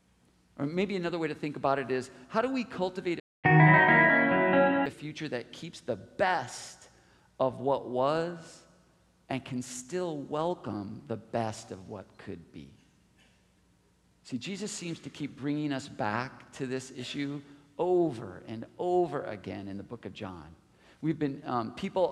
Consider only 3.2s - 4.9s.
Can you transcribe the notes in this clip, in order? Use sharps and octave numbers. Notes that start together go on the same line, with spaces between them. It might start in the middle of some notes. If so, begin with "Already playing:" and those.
D#3 F#4
E4
F#3
D#4
A#3 E4
C#4
F#3
C#4